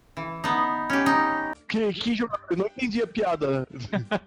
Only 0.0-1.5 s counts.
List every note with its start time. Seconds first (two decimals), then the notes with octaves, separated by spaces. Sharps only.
0.17 E3
0.44 B3 D#4
0.90 C#4 G4
1.06 D#4